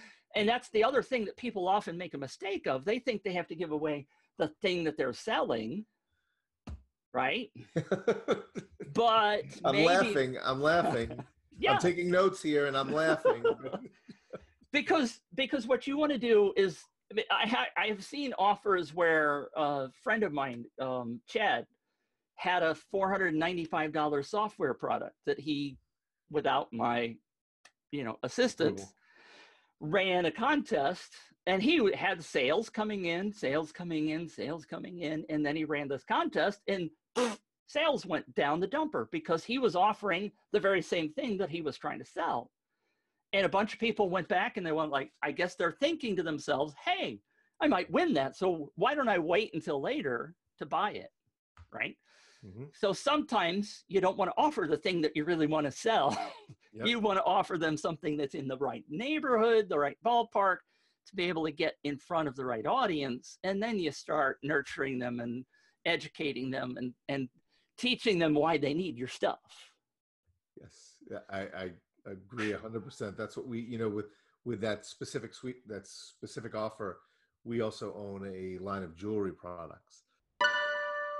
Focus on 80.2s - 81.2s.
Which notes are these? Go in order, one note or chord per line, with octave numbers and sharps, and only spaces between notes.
D5 B5 F#6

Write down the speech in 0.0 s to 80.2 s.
And that's the other thing that people often make a mistake of. They think they have to give away the thing that they're selling, right? but I'm maybe, laughing. I'm laughing. yeah. I'm taking notes here and I'm laughing. because because what you want to do is I mean, I, ha- I have seen offers where a friend of mine, um, Chad, had a $495 software product that he, without my, you know, assistance, cool. Ran a contest and he had sales coming in, sales coming in, sales coming in. And then he ran this contest and sales went down the dumper because he was offering the very same thing that he was trying to sell. And a bunch of people went back and they went like, I guess they're thinking to themselves, hey, I might win that. So why don't I wait until later to buy it? Right. Mm-hmm. So sometimes you don't want to offer the thing that you really want to sell. Yep. you want to offer them something that's in the right neighborhood, the right ballpark to be able to get in front of the right audience. And then you start nurturing them and educating them and, and teaching them why they need your stuff. Yes, I, I agree hundred percent. That's what we, you know, with with that specific suite, that specific offer, we also own a line of jewelry products.